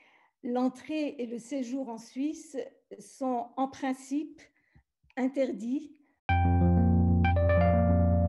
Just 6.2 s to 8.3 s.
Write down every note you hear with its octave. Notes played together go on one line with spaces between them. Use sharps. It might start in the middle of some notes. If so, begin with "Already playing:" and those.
F2 G5
F2
F3
A#3
F2
F2
F2 G5
D5
F2
D5
F3 F5
A#3
F2